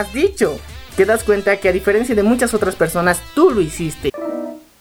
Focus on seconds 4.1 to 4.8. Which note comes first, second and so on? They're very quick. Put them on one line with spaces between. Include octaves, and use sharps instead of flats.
D5 E4 E5 D#4 B3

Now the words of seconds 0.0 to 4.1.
has dicho te das cuenta que a diferencia de muchas otras personas, tú lo hiciste